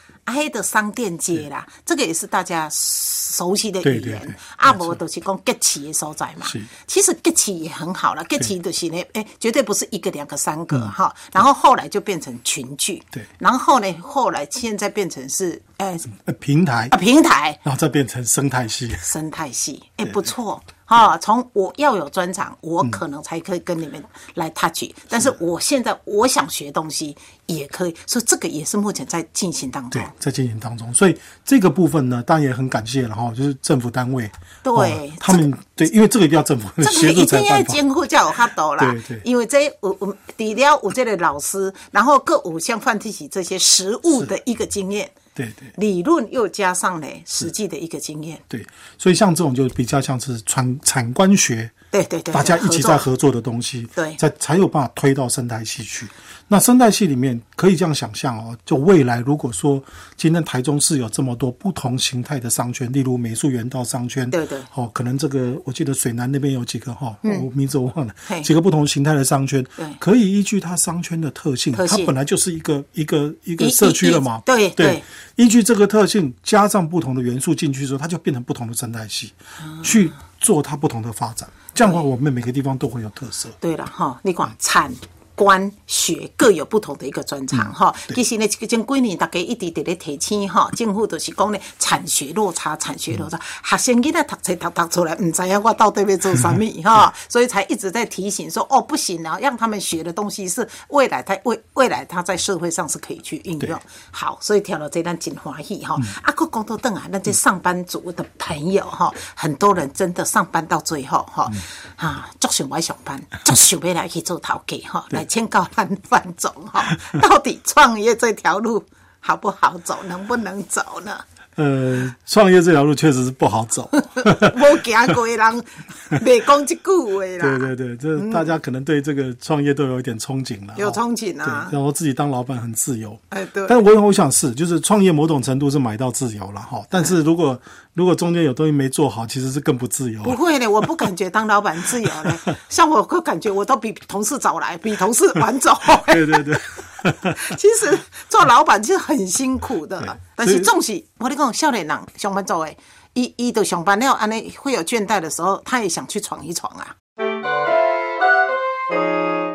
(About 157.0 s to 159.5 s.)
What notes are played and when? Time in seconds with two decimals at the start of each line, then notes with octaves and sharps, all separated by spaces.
157.18 A3 G4
157.43 D3 B4 C5 D5 F#5
157.66 E4 F4 A4 C5 E5 F5
158.20 G4 C5 E5 F#5
158.49 C5
158.90 F3 D#4 G#4 C#5 D#5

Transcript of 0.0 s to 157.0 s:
啦，矮的商店街啦，这个也是大家熟悉的语言对对对。啊，无都是讲结起的所在嘛。其实结起也很好了，结起就是呢，哎，绝对不是一个、两个、三个哈。然后后来就变成群聚，对然后呢，后来现在变成是哎呃，平台啊，平台。然后再变成生态系。生态系，哎、不错。哈，从我要有专长，我可能才可以跟你们 来 touch，、但是我现在我想学东西 也可以，所以这个也是目前在进行当中。对。，在进行当中，所以这个部分呢，当然也很感谢了哈，就是政府单位，对哦他们对，因为这个一定要政府这个 协助一定要才有办法。监护才有法度啦。对对。因为这有有除了有这个老师，然后各五项范提起这些实物的一个经验，对对。理论又加上嘞实际的一个经验。对，所以像这种就比较像是产产官学，对对对，大家一起在合作的东西，对。才才有办法推到生态系去。那生态系里面可以这样想象哦，就未来如果说今天台中市有这么多不同形态的商圈，例如美术园道商圈，对对。嗯哦，可能这个我记得水南那边有几个哈、我名字我忘了嘿，几个不同形态的商圈对，可以依据它商圈的特性，它本来就是一个一个一个社区了嘛，对。对，依据这个特性加上不同的元素进去之后，它就变成不同的生态系，去做它不同的发展。这样的话，我们每个地方都会有特色。对了哈，你讲产。官学各有不同的一个专长哈，其实呢，这前几年大家一直在咧提醒哈，政府就是讲咧，产学落差，产学落差，学生囡仔读册读读出来，唔知影我到底要做什么哈， 所以才一直在提醒说，哦，不行啊，让他们学的东西是未来他未未来他在社会上是可以去运用。好，所以听到这段真欢喜哈。啊，个讲到邓啊，那这上班族的朋友哈，很多人真的上班到最后哈，啊，足想要上班，足想要来去做头家哈，来请教范范总哈，到底创业这条路好不好走，能不能走呢？呃，创业这条路确实是不好走。无行过的人，别讲一句话啦。对对对，这大家可能对这个创业都有一点憧憬了。哦有憧憬啊对，然后自己当老板很自由。哎对但我我想是，就是创业某种程度是买到自由了哈。但是如果如果中间有东西没做好，其实是更不自由。不会的，我不感觉当老板自由的，像我会感觉我都比同事早来，比同事晚走。对对对。其实做老板其实很辛苦的，但是总是我跟你讲，少年人上班族诶，一一到上班了，安尼会有倦怠的时候，他也想去闯一闯啊。